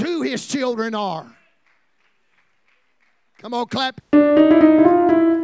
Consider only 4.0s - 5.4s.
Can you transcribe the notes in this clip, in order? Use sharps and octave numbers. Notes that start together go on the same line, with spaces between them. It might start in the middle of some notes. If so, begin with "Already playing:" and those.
D4
D#4
E4
D#4
E4
F4
E4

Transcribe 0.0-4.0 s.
who His children are. Come on, clap